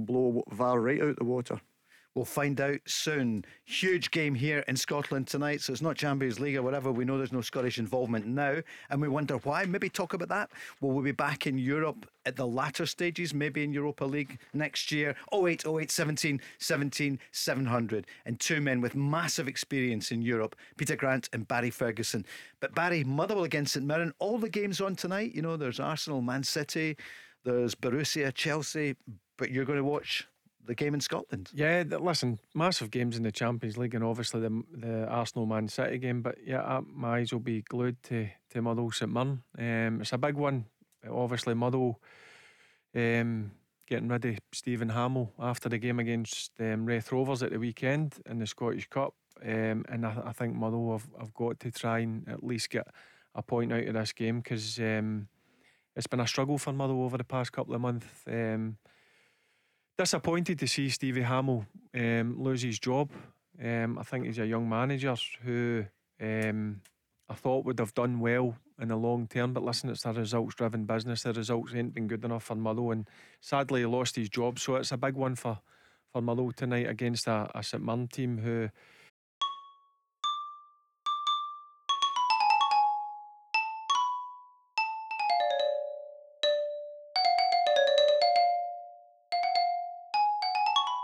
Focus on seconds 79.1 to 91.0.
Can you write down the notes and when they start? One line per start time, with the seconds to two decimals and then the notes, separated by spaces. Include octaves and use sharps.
79.41 C#6
80.24 D6
81.06 D6
81.27 D6
81.89 C#6
82.02 C#6
82.16 B5
82.30 A5
82.40 G#5
82.50 A5
82.61 C#6
82.71 G#5
83.54 A5
83.90 C#6
83.95 B5
84.78 A5
85.11 A5
85.20 G#5
85.30 F5
85.40 D5
85.50 C#5
85.60 D5
86.43 D5
87.16 F#5
87.25 F5
87.39 F#5
87.52 F5
87.67 D5
87.76 C#5
87.87 D5
87.98 D5
88.08 D5
88.22 F5
88.36 F5
89.32 F5
89.43 F#5
89.55 F5
90.14 G#5
90.42 F#5
90.55 G#5
90.66 A5
90.76 C#6
90.87 B5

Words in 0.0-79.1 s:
blow VAR right out the water. We'll find out soon. Huge game here in Scotland tonight. So it's not Champions League or whatever. We know there's no Scottish involvement now. And we wonder why. Maybe talk about that. Will we be back in Europe at the latter stages? Maybe in Europa League next year. 08, 08, 17, 17, 700. And two men with massive experience in Europe Peter Grant and Barry Ferguson. But Barry, Motherwell against St Mirren. All the games on tonight. You know, there's Arsenal, Man City, there's Borussia, Chelsea. But you're going to watch the game in Scotland. Yeah, listen, massive games in the Champions League and obviously the the Arsenal Man City game. But yeah, my eyes will be glued to to Motherwell St Mirren. Um, it's a big one. Obviously, Motherwell um, getting rid of Stephen Hammell after the game against um, Raith Rovers at the weekend in the Scottish Cup. Um, and I, I, think Motherwell have, have got to try and at least get a point out of this game because um, it's been a struggle for Motherwell over the past couple of months. Um, Disappointed to see Stevie Hammell um, lose his job. Um, I think he's a young manager who um, I thought would have done well in the long term. But listen, it's a results driven business. The results ain't been good enough for Motherwell, and sadly, he lost his job. So it's a big one for, for Motherwell tonight against a, a St Mirren team who